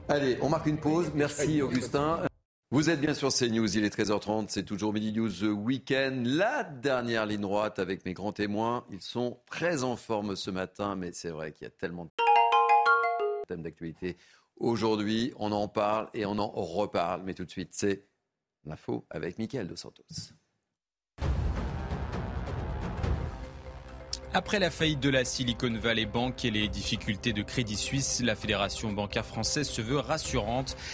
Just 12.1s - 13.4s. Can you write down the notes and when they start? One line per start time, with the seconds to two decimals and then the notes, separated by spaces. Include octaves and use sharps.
12.19 A#4 A#5
12.27 G#5
12.36 F5 A#5
12.52 A#4 G#5 C6
12.69 F5 G#5
12.86 A#4 C#6 F6
13.03 F5
13.20 G#4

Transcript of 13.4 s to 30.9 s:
thèmes d'actualité. Aujourd'hui, on en parle et on en reparle. Mais tout de suite, c'est l'info avec Mickaël Dos Santos. Après la faillite de la Silicon Valley Bank et les difficultés de Crédit Suisse, la Fédération bancaire française se veut rassurante.